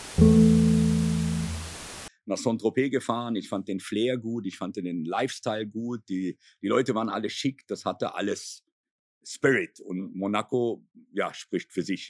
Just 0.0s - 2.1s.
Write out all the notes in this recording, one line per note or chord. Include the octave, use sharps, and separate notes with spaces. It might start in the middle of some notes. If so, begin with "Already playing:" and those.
E2 A3